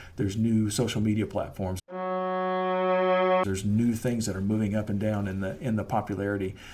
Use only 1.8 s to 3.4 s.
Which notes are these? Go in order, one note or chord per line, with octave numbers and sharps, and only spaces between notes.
F#3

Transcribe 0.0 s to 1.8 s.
there's new social media platforms.